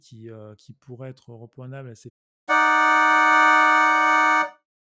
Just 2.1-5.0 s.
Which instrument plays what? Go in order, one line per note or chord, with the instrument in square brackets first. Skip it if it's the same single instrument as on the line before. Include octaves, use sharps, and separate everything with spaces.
[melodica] D#4 D5 F#5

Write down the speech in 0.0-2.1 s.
qui, qui pourrait être reprenable assez